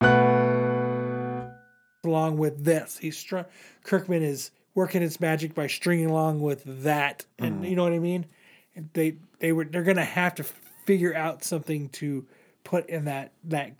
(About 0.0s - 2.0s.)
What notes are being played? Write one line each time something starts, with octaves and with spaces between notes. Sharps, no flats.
B2 A3 B3 B4 F#5 F#6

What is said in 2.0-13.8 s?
along with this. He's str- Kirkman is working its magic by stringing along with that, and you know what I mean. They they were they're gonna have to figure out something to put in that that